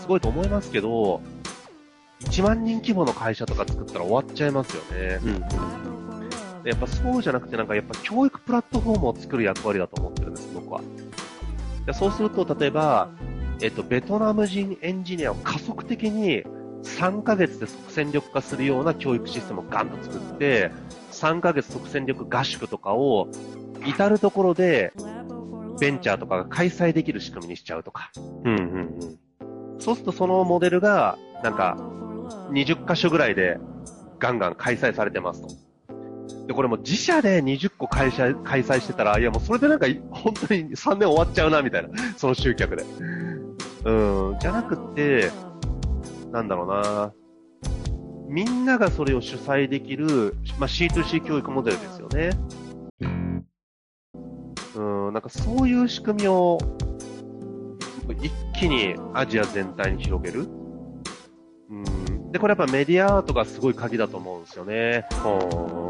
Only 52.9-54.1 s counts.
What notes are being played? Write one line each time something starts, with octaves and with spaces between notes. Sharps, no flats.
F1 F2 C3